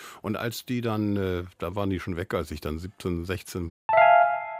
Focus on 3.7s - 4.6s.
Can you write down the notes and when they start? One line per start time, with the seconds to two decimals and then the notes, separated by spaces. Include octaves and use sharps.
3.89 A5
3.93 E5
3.97 F5
4.02 G#5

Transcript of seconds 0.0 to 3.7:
Und als die dann, äh, da waren die schon weg, als ich dann 17, 16